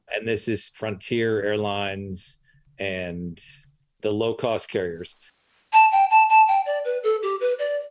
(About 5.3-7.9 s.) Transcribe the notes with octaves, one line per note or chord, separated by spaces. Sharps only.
A5
G5
A5
A5
G5
D5
B4
A4
G4
B4
D5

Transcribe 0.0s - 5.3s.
and this is frontier airlines and the low cost carriers